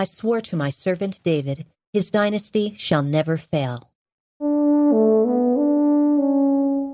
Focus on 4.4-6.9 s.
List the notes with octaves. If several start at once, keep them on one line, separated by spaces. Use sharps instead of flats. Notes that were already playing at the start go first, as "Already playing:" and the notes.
Already playing: D4
A3
B3
D4
C#4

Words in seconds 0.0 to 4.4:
swore to my servant David his dynasty shall never fail.